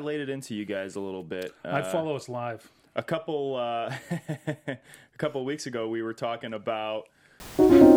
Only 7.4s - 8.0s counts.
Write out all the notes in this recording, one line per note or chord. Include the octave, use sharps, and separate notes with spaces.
D#4 F#4
C#4 F4
C4 D#4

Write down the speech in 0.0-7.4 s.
laid it into you guys a little bit. Uh, I'd follow us live. a couple uh, a couple weeks ago we were talking about